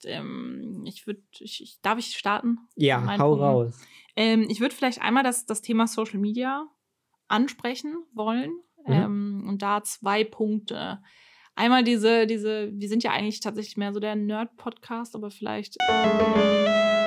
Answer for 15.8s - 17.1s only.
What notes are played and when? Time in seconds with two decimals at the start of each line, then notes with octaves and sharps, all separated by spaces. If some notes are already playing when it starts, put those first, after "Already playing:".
Already playing: F#5
15.88 A3
16.04 G#3 E5
16.20 A3
16.35 G#3 D5
16.66 E5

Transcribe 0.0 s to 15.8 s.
ähm, ich würde, ich, ich, darf ich starten? Ja, hau Punkt? raus. Ähm, ich würde vielleicht einmal das, das Thema Social Media ansprechen wollen. Mhm. Ähm, und da zwei Punkte. Einmal diese, diese, wir sind ja eigentlich tatsächlich mehr so der Nerd-Podcast, aber vielleicht